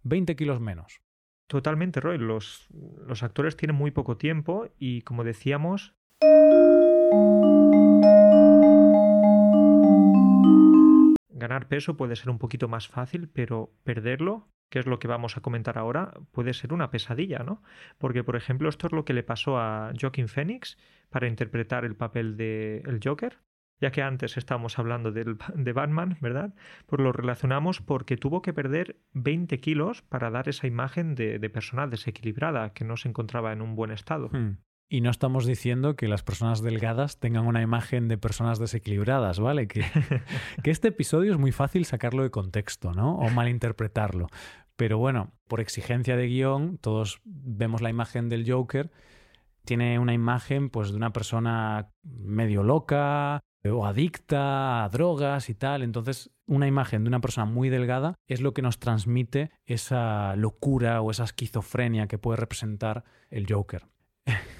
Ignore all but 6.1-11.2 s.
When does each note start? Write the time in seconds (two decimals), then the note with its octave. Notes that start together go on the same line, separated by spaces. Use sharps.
6.22 D4 D#5
6.51 F4
6.82 F4
7.12 G#3
7.43 D4
7.73 G#3
8.02 G#3 D#5
8.32 D4
8.62 G#3
8.94 G#3
9.23 G#3
9.53 D4
9.83 G3
10.14 C4
10.44 D#4
10.74 C4